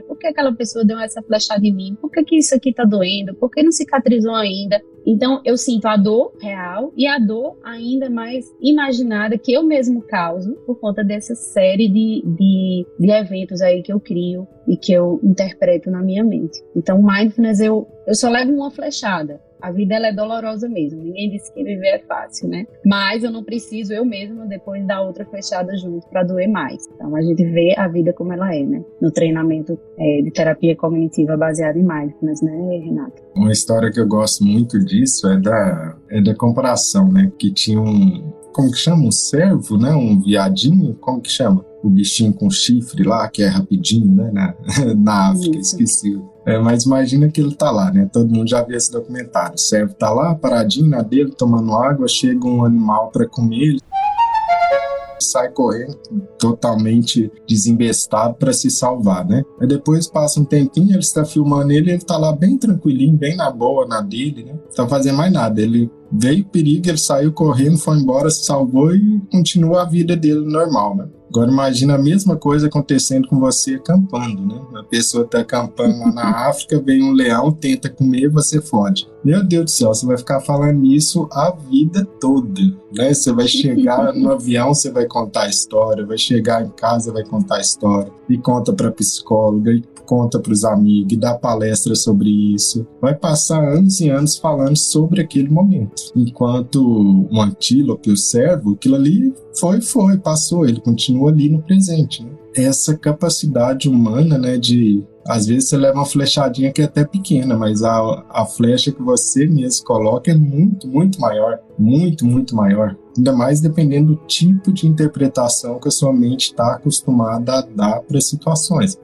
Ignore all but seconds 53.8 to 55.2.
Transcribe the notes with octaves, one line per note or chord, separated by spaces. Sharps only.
G5
G#5
A#5
A5
F5
F5
C#5